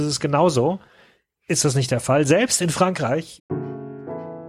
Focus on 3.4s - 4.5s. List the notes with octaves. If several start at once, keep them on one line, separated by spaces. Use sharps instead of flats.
C#3 A3 F#4
E3 B3 E4 A4 E5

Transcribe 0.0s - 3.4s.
es genauso, ist das nicht der Fall. Selbst in Frankreich